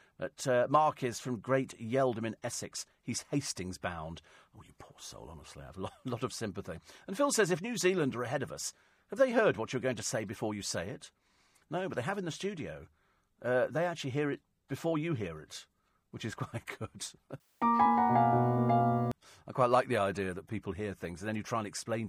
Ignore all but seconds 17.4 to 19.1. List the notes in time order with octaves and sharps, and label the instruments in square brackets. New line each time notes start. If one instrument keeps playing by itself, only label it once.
[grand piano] A#3 A#5 D6
G#5 B5
A#3
F#5 A#5
B2
F5 G#5
B2 F#5
A#3
F5 G#5
A#3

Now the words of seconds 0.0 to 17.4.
But uh, Mark is from Great Yeldham in Essex. He's Hastings bound. Oh, you poor soul, honestly. I have a lot, lot of sympathy. And Phil says if New Zealand are ahead of us, have they heard what you're going to say before you say it? No, but they have in the studio. Uh, they actually hear it before you hear it which is quite good.